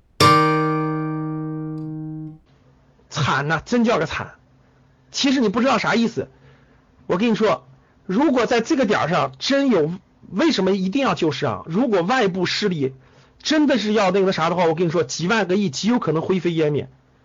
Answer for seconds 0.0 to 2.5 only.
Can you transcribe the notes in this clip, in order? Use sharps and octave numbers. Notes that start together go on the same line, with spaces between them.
D#3 A#4 D5 C6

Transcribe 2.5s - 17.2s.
惨呐，真叫个惨。其实你不知道啥意思，我跟你说，如果在这个点上真有，为什么一定要救市啊？如果外部势力真的是要那个啥的话，我跟你说，几万个亿极有可能灰飞烟灭。